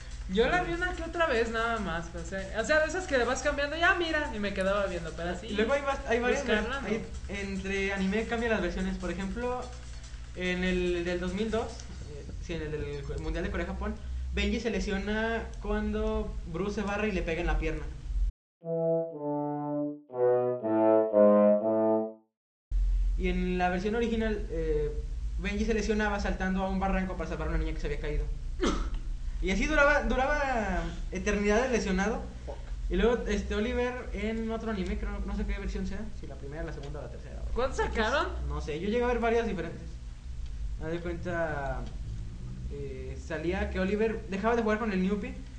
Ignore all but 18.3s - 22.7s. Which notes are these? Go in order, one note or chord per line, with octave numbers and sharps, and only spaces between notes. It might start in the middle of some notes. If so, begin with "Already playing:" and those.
E3
D3
B2
A2
G#2
A2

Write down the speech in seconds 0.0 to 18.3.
Yo la vi una que otra vez nada más. O sea, o sea, de esas que le vas cambiando, ya mira, y me quedaba viendo, pero así. Y luego hay, hay varias. buscarla, ¿no? hay- entre anime cambian las versiones. Por ejemplo, en el del 2002, eh, sí, en el del Mundial de Corea-Japón, Benji se lesiona cuando Bruce se barra y le pega en la pierna.